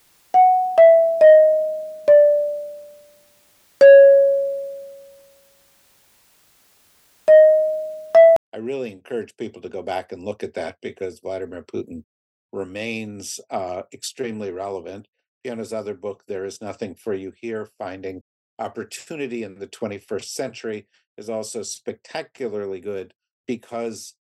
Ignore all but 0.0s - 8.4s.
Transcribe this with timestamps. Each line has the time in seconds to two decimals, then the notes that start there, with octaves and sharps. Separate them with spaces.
0.34 F#5
0.78 E5
1.21 D#5
2.08 D5
3.81 C#5
7.28 D#5
8.15 E5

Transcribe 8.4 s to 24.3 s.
I really encourage people to go back and look at that because Vladimir Putin remains uh, extremely relevant. Fiona's other book, There Is Nothing for You Here Finding Opportunity in the 21st Century, is also spectacularly good because